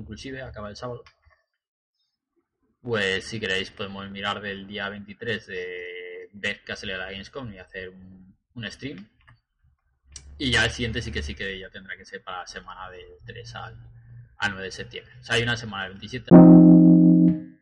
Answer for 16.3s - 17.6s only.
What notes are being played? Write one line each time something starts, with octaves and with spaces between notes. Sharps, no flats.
F3 C4 D#4